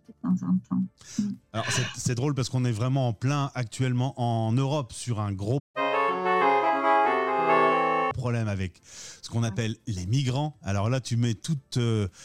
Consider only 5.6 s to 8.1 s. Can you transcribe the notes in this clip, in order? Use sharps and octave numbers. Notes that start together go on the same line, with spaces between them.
C#3 C5 D#5
A4 C#5
F#3
F#4 A4
C#3 G#4 C5
E4 G#4
C#4
E4 G#4
C3 F#4 A4
G#4 C5
E3
A4 C#5
C4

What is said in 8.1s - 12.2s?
problème avec ce qu'on appelle les migrants. Alors là, tu mets toute euh,